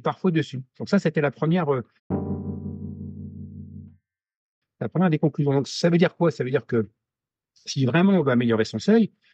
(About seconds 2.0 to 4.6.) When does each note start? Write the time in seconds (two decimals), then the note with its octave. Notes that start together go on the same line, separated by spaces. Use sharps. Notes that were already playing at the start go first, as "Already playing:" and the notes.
2.10 F#2 D3 G3 G#3 A#3